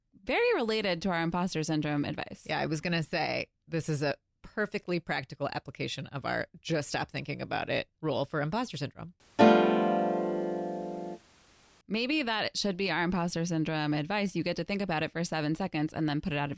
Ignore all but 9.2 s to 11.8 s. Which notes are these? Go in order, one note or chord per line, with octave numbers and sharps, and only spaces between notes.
F3 G3 A3 B3 D4 F4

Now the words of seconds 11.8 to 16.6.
Maybe that should be our imposter syndrome advice. You get to think about it for seven seconds and then put it out of